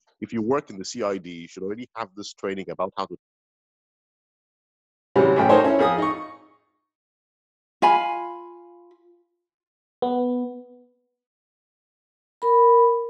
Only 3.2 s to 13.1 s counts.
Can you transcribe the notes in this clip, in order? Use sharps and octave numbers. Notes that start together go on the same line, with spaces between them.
C3 E3 F#3 G3 C#4
A1 F#2 A3 C#4 G5
D#4 A4 A#4 C5 C#5
C#4 E4
F2 G#4 D#6
D#4 C#6
F4 F5 G#5 B5
B3
A#4 B5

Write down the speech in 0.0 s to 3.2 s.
if you work in the CID, you should already have this training about how to